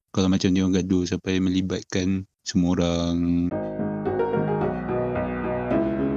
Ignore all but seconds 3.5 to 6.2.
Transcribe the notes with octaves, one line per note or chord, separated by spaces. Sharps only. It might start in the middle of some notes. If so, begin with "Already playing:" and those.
G#1 D#4
G#2 D#3
G#1 F#4
A#4
G#2 D#3 A#4
G#4
B1 F#4
B2
B1
B2
C#2 E4
C#3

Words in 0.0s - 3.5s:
Kalau macam dia orang gaduh sampai melibatkan semua orang